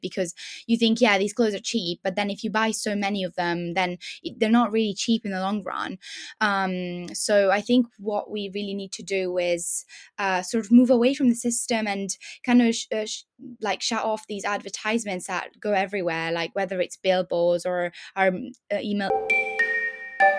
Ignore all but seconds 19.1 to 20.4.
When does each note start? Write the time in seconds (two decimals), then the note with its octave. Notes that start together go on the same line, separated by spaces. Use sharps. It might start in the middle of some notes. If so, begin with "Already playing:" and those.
Already playing: A4 C5 G5
19.30 D7
19.59 A#6
20.20 D5 G5 A6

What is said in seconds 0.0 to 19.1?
because you think, yeah, these clothes are cheap, but then if you buy so many of them, then they're not really cheap in the long run. Um, so I think what we really need to do is uh, sort of move away from the system and kind of sh- uh, sh- like shut off these advertisements that go everywhere, like whether it's billboards or our uh, email